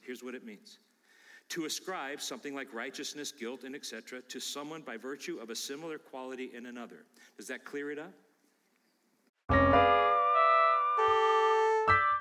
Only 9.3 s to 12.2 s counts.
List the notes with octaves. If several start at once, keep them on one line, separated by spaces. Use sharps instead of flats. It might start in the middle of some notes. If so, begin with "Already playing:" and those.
F1 C#4 D6 A#6
G#4 B4 D5 F5
E5
G4 A4
D5 D6 E6 G6 B6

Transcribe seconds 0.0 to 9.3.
Here's what it means to ascribe something like righteousness, guilt, and etc. to someone by virtue of a similar quality in another. Does that clear it up?